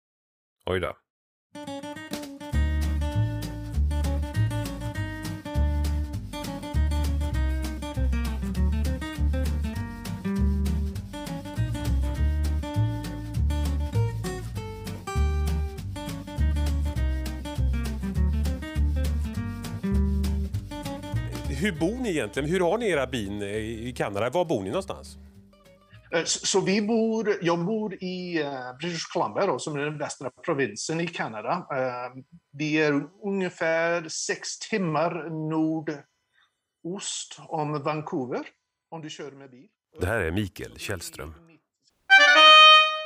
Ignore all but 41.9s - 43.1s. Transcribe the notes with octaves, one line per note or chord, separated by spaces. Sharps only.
G5
D5
F#5
D#5